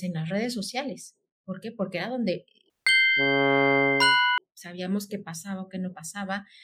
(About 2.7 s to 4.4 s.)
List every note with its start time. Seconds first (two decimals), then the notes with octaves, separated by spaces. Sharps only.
2.87 G6 C7 G7
3.19 C#3
4.00 B5 F#6 F#7